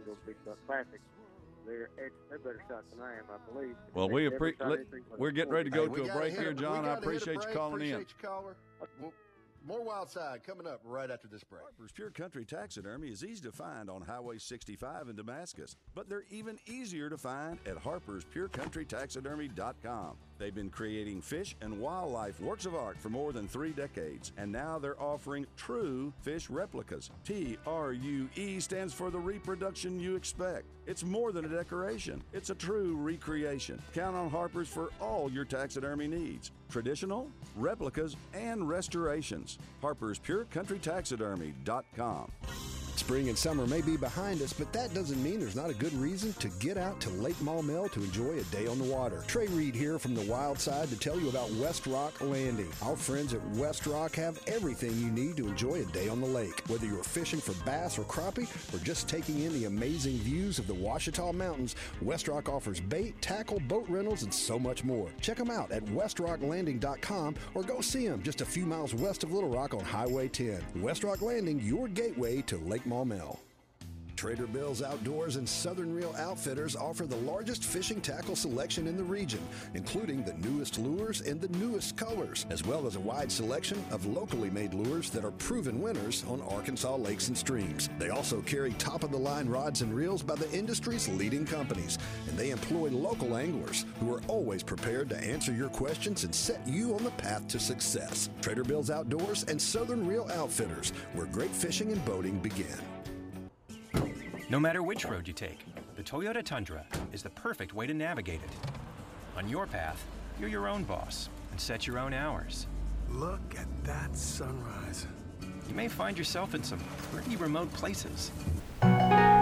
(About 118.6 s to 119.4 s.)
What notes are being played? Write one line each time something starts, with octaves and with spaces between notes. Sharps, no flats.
B2 F#3 F#5
F#5
G#4
A#4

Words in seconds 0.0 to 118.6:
Those big buck classics. They're ex- they're better shots than I am, I believe. Well, They we never appre- shot let- anything but a we're getting ready to 40. go to a break here, John. I appreciate you calling in. You, caller. Well, more Wild Side coming up right after this break. Harper's Pure Country Taxidermy is easy to find on Highway 65 in Damascus, but they're even easier to find at harperspurecountrytaxidermy.com. They've been creating fish and wildlife works of art for more than three decades, and now they're offering true fish replicas. T R U E stands for the reproduction you expect. It's more than a decoration, it's a true recreation. Count on Harper's for all your taxidermy needs traditional, replicas, and restorations. Harper's Pure Country Taxidermy.com. Spring and summer may be behind us, but that doesn't mean there's not a good reason to get out to Lake Maumelle to enjoy a day on the water. Trey Reid here from the Wild Side to tell you about West Rock Landing. Our friends at West Rock have everything you need to enjoy a day on the lake. Whether you're fishing for bass or crappie, or just taking in the amazing views of the Ouachita Mountains, West Rock offers bait, tackle, boat rentals, and so much more. Check them out at westrocklanding.com or go see them just a few miles west of Little Rock on Highway 10. West Rock Landing, your gateway to Lake Maumelle. Trader Bill's Outdoors and Southern Reel Outfitters offer the largest fishing tackle selection in the region, including the newest lures and the newest colors, as well as a wide selection of locally made lures that are proven winners on Arkansas lakes and streams. They also carry top of the line rods and reels by the industry's leading companies, and they employ local anglers who are always prepared to answer your questions and set you on the path to success. Trader Bill's Outdoors and Southern Reel Outfitters, where great fishing and boating begin. No matter which road you take, the Toyota Tundra is the perfect way to navigate it. On your path, you're your own boss and set your own hours. Look at that sunrise. You may find yourself in some pretty remote places,